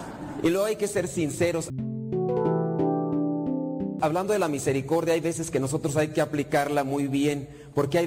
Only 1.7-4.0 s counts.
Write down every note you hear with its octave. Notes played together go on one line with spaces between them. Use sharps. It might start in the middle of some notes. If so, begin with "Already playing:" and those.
Already playing: C3
A3
E3 F#4
B4
A4
E3 E4 G4
D4 E4 G4
D4
C4
G3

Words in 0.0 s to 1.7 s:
Y luego hay que ser sinceros.